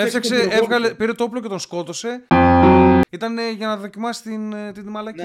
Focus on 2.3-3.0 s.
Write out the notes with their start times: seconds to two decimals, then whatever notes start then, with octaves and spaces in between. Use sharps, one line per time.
2.31 F2
2.63 F#3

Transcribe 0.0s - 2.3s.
έφτιαξε, τον πυροβόλησε. έβγαλε, πήρε το όπλο και τον σκότωσε.